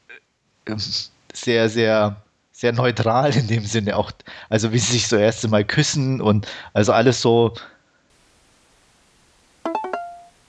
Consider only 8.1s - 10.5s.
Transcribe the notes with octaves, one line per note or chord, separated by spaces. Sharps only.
E4
A5
F#4
F5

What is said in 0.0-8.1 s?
ähm, sehr, sehr, sehr neutral in dem Sinne auch, also wie sie sich so erste Mal küssen und also alles so,